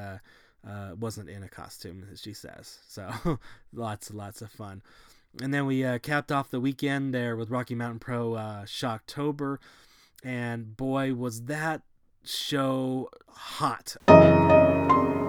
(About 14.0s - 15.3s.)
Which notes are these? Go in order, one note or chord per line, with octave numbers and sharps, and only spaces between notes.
F#2 C#3 E3 D#5
D#5
C6